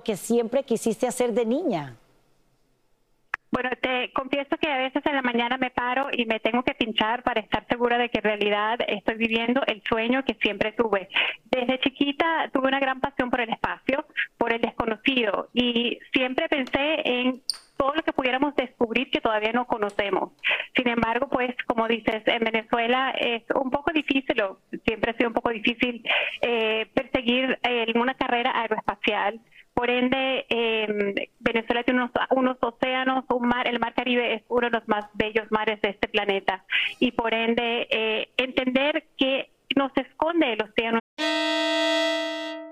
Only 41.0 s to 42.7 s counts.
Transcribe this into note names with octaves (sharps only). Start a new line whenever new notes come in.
D#4 E5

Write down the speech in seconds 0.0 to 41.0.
que siempre quisiste hacer de niña? Bueno, te confieso que a veces en la mañana me paro y me tengo que pinchar para estar segura de que en realidad estoy viviendo el sueño que siempre tuve. Desde chiquita tuve una gran pasión por el espacio, por el desconocido y siempre pensé en todo lo que pudiéramos descubrir que todavía no conocemos. Sin embargo, pues como dices, en Venezuela es un poco difícil, o siempre ha sido un poco difícil eh, perseguir eh, una carrera aeroespacial. Por ende, eh, Venezuela tiene unos, unos, océanos, un mar, el mar Caribe es uno de los más bellos mares de este planeta. Y por ende, eh, entender que nos esconde el océano